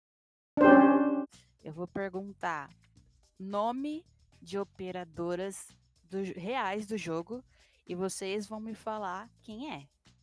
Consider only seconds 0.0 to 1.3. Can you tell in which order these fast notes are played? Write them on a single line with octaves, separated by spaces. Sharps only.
D4 C5 G4 C#4